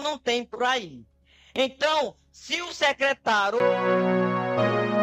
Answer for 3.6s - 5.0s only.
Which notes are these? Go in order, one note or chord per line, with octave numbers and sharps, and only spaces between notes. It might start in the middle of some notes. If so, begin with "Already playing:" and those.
Already playing: B2 F#3 B4 C#5
B2 F#3
A#2 G#3 D#5